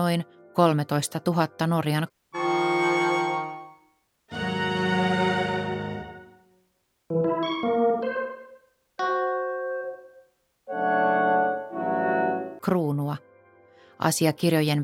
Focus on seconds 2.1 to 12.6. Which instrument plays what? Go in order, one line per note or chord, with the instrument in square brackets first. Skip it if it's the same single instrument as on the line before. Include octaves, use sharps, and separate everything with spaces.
[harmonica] D#3 C#6 [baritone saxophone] F3
[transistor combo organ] D#2 G#2 A#3 [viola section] F#3 F#5 A#5
[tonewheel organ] E3
E4
C#6
A#3
C5
[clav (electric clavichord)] F#4 [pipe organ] C5
[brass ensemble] F#1 A3 D4 C#5 F#5
A1 G2 F#3 E4 F#4